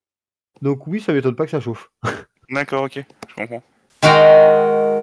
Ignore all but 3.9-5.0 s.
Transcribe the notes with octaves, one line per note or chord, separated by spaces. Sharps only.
D#3 G#3 F#4 G5 A#5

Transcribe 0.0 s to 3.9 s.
Donc oui, ça m'étonne pas que ça chauffe. D'accord, ok, je comprends.